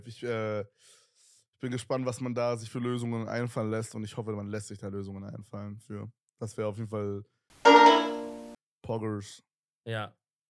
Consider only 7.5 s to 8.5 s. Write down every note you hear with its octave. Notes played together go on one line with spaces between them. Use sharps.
F3 A#3 D4 A#4
A#4
E4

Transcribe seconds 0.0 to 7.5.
Ich, äh, ich bin gespannt, was man da sich für Lösungen einfallen lässt und ich hoffe, man lässt sich da Lösungen einfallen für. Das wäre auf jeden Fall